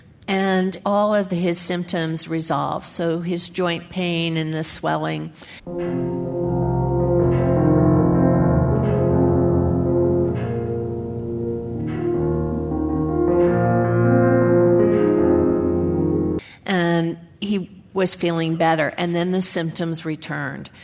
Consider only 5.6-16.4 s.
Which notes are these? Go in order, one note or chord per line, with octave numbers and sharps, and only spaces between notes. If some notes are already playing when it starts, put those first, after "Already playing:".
F3
C3
C3
F3
C2
C2
F3
F3
F1
C4
D#3
F1
F1
C4
D#2
F1
G#3
F3
F2
F2
F2
F2
F3
G#3
A#2
A#4
A#4
A#4
A#2
A#2
A#4
A#2
D#3
F4
D#2
F4
D#2
D#3
D#3
F4
F3
A#2
F3
A#2
C4
C4
F3
F3
G#3
D#4
F2
F2
F2
D#3
D#3
G#3